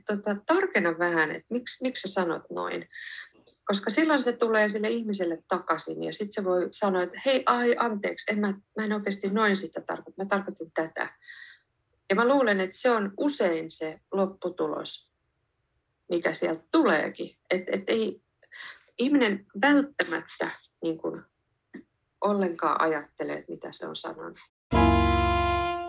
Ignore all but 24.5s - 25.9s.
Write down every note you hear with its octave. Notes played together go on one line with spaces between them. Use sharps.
C#2 F#2 A#3 E4 F4 G#5